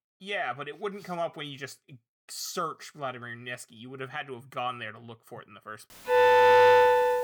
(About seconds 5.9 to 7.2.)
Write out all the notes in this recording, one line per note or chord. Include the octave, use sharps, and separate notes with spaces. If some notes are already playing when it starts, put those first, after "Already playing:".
B4 A5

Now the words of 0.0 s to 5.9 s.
yeah, but it wouldn't come up when you just search Vladimir Nevsky. You would have had to have gone there to look for it in the first